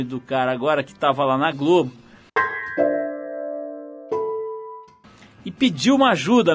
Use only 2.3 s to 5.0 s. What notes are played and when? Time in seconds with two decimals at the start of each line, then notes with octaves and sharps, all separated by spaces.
2.36 C6 G6 G#6 A#6 B6
2.77 D4 A#4 C5 D5 E5
4.12 A4 B5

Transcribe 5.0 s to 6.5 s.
e pediu uma ajuda